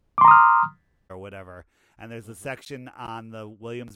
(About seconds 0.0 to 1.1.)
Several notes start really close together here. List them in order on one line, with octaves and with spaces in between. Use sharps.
D6 C6 A#5 D#6 F6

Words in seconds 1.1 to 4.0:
or whatever. And there's a Mm-hmm. section on the Williams